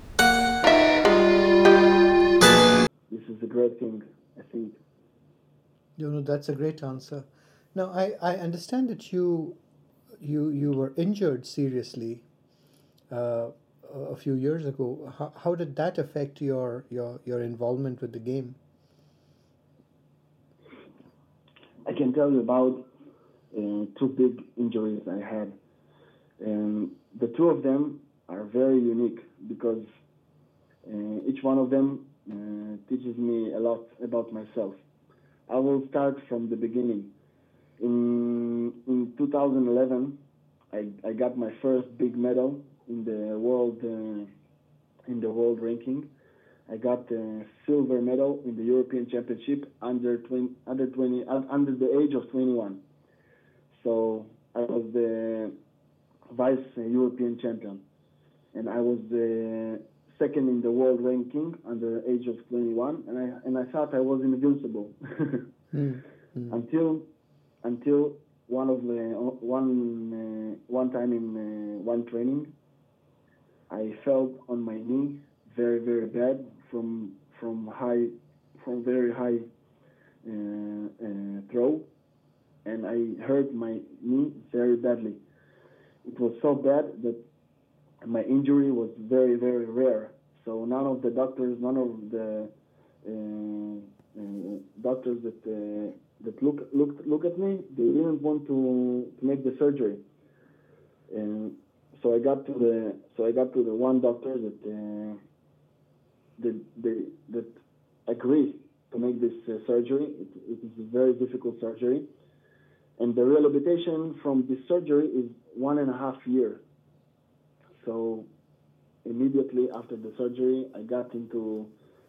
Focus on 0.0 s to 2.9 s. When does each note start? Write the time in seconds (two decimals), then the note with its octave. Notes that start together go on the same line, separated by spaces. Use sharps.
0.19 A#3 F#5
0.64 D#4 F4 B4 E5 A#5
1.05 G3 G#3 F4
1.65 G4 D#5
2.41 B2 F3 A#3 G#4 A#4 B4 A5